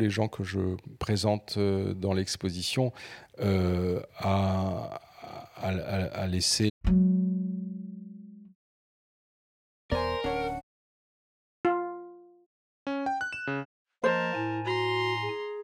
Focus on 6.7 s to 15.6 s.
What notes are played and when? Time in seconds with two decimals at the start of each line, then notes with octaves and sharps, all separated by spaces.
6.84 F#3 G#3
9.92 E1 E2 B3 A#4 C5 D5 G#5
10.24 D1 C#4 D4 C#5 F#5
11.65 F4
12.87 C#4
13.06 G5
13.21 F#6
13.33 E7
13.47 C#3
14.04 F3 A#3 A#4 C5 D#5 A5
14.34 A2 E4 G#5
14.65 F#4 A#5 C6
15.21 G#4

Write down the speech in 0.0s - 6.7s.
les gens que je présente euh, dans l'exposition, euh, a, laissé